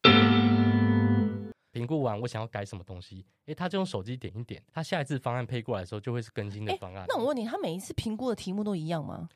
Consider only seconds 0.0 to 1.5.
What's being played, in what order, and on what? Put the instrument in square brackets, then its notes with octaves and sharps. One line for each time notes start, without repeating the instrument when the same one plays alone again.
[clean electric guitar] G#2 G#3 A#3 B3 G4 A4